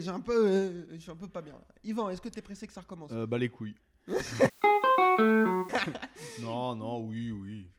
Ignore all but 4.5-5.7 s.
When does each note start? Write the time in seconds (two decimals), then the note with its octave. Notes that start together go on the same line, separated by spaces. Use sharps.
4.64 G#4
4.84 C5
4.98 F#4
5.18 A3
5.46 F#3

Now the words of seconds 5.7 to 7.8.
non, non, oui, oui.